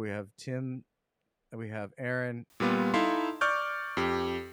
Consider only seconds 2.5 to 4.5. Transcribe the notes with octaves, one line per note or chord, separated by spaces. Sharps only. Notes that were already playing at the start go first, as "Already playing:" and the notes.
A#2 G3 B3 F4
D#4 E4 A4 E5 F5 C6
D5 C#6 D6 F6 G6
F2 G4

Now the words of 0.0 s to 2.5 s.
We have Tim. We have Aaron.